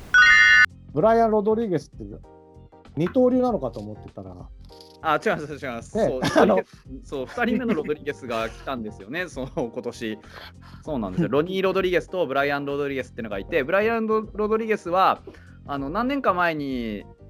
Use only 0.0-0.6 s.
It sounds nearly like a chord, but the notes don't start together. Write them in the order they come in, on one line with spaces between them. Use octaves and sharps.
F#6 D#6 A#6 C7 A6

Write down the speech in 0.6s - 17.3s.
ブライアン・ロドリゲスって二刀流なのかと思ってたら、あ違います、違います。ねそうあの そう、2 人目のロドリゲスが来たんですよね、その今年。そうなんですよ。ロニー・ロドリゲスとブライアン・ロドリゲスっていうのがいて、ブライアン・ロドリゲスは、あの何年か前に